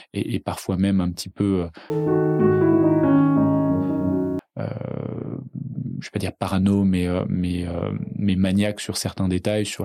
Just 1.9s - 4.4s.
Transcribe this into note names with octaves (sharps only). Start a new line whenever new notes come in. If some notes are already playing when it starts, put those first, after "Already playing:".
Already playing: D#3 A4
D#3 F#4
G#2 F#4
E4
D#3
D#4
D#3 C#4
G#2 D#4
F#2 C#4
D#4
F#2
F#4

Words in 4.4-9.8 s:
euh, je vais pas dire parano mais euh, mais euh, mais maniaque sur certains détails sur